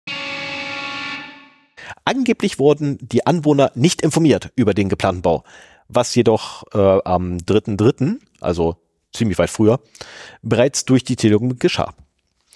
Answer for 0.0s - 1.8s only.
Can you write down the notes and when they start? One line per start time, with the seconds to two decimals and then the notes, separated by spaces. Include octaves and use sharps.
0.08 C#4 D4